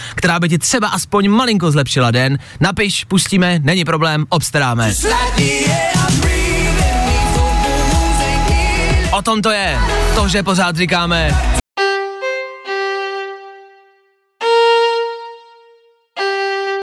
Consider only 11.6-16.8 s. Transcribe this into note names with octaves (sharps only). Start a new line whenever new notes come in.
G4
C5
G4
A#4
G4